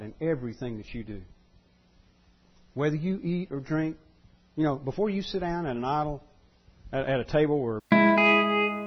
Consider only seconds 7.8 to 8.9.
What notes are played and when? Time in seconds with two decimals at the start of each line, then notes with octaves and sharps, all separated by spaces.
7.92 G#3 E4
8.18 G#4